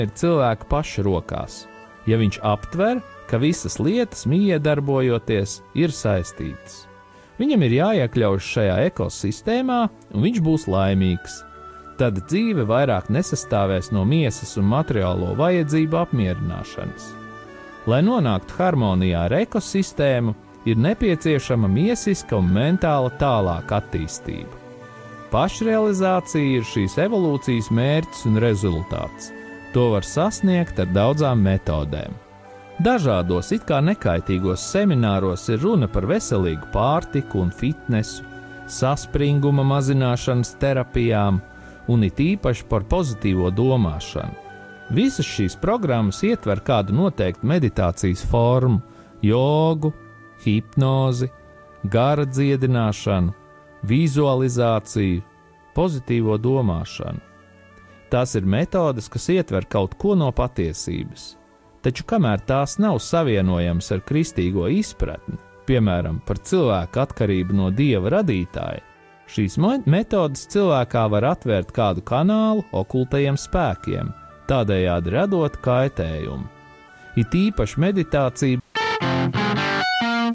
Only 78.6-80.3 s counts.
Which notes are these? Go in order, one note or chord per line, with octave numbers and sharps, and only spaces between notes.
A4 A#4
C3 F3
B1 G#3
D3 G3
F#5
A#3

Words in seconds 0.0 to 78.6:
ir cilvēka paša rokās. Ja viņš aptver, ka visas lietas, miedarbojoties, ir saistītas. Viņam ir jāiekļaujas šajā ekosistēmā, un viņš būs laimīgs. Tad dzīve vairāk nesastāvēs no miesas un materiālo vajadzību apmierināšanas. Lai nonāktu harmonijā ar ekosistēmu, ir nepieciešama miesiska un mentāla tālāka attīstība. Pašrealizācija ir šīs evolūcijas mērķis un rezultāts. To var sasniegt ar daudzām metodēm. Dažādos it kā nekaitīgos semināros ir runa par veselīgu pārtiku un fitnesu, saspringuma mazināšanas terapijām un it īpaši par pozitīvo domāšanu. Visas šīs programmas ietver kādu noteiktu meditācijas formu, jogu, hipnozi, gara dziedināšanu, vizualizāciju, pozitīvo domāšanu. Tās ir metodes, kas ietver kaut ko no patiesības taču kamēr tās nav savienojamas ar kristīgo izpratni, piemēram, par cilvēku atkarību no dieva radītāja, šīs metodes cilvēkā var atvērt kādu kanālu okultajiem spēkiem, tādējādi radot kaitējumu. It īpaši meditācija